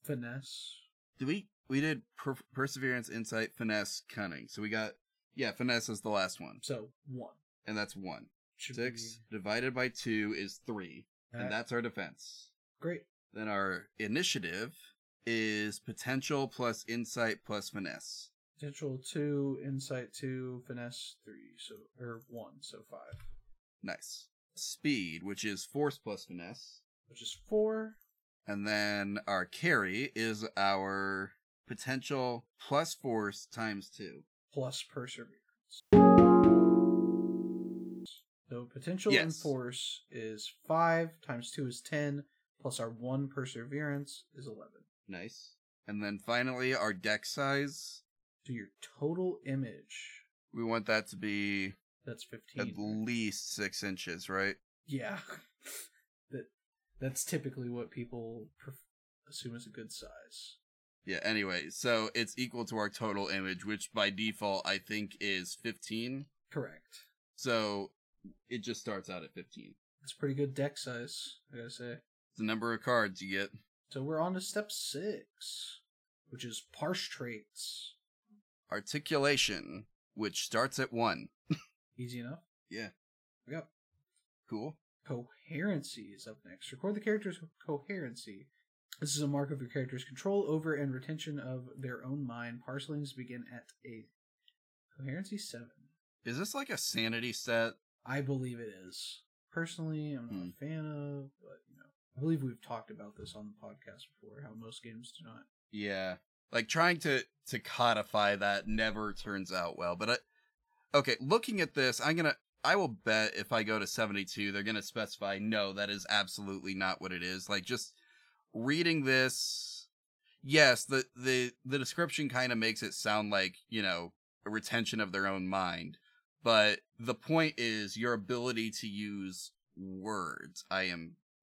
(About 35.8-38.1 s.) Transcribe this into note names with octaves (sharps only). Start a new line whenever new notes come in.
F#3 A#3 C#4 G#4
F4
E4